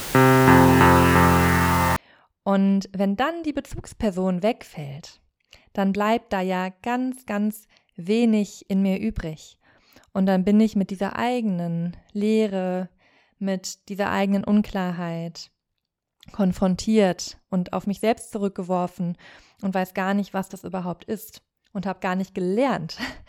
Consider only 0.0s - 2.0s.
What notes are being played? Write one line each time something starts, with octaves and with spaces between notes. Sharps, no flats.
C3
F2
F2
F2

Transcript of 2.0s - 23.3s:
Und wenn dann die Bezugsperson wegfällt, dann bleibt da ja ganz, ganz wenig in mir übrig. Und dann bin ich mit dieser eigenen Leere, mit dieser eigenen Unklarheit, konfrontiert und auf mich selbst zurückgeworfen und weiß gar nicht, was das überhaupt ist und habe gar nicht gelernt,